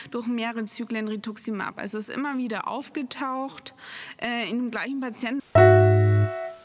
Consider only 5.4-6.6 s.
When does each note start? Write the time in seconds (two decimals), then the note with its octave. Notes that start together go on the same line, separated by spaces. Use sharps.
5.55 G#2 F#4 E5